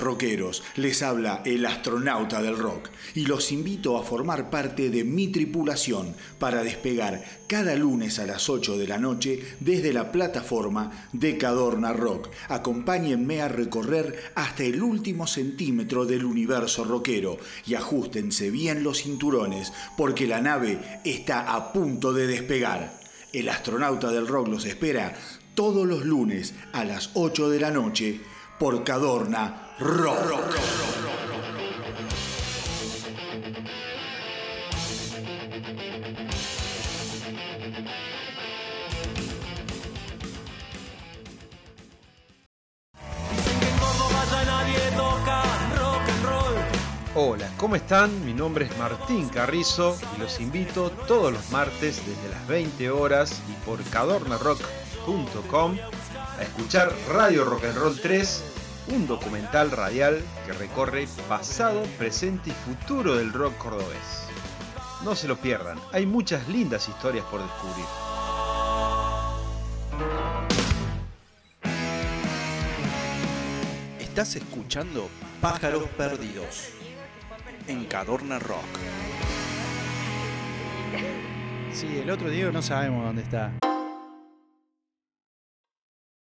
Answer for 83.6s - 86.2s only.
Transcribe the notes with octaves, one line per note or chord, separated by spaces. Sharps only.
C4 D#4 F4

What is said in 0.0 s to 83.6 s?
rockeros, les habla el astronauta del rock y los invito a formar parte de mi tripulación para despegar cada lunes a las 8 de la noche desde la plataforma de Cadorna Rock. Acompáñenme a recorrer hasta el último centímetro del universo rockero y ajustense bien los cinturones porque la nave está a punto de despegar. El astronauta del rock los espera todos los lunes a las 8 de la noche por Cadorna Rock. Hola, ¿cómo están? Mi nombre es Martín Carrizo y los invito todos los martes desde las 20 horas y por cadornarock.com a escuchar Radio Rock and Roll 3, un documental radial que recorre pasado, presente y futuro del rock cordobés. No se lo pierdan, hay muchas lindas historias por descubrir. Estás escuchando Pájaros Perdidos en Cadorna Rock. Sí, el otro Diego no sabemos dónde está.